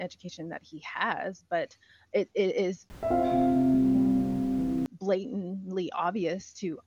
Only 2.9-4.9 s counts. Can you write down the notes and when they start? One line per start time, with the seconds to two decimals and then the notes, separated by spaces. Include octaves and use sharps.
3.03 E5
3.10 C4 F4 F5
3.31 C3
3.53 C3
3.73 G3
3.94 G3
4.16 C3
4.37 C3
4.58 E3